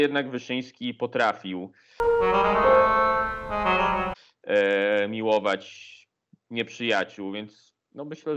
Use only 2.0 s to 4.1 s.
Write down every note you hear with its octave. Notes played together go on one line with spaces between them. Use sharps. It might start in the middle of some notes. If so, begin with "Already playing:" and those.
Already playing: A#4
F#3
G3
G#3
A3
C5
G#3
F#3
G3
F#3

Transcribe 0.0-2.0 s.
jednak Wyszyński potrafił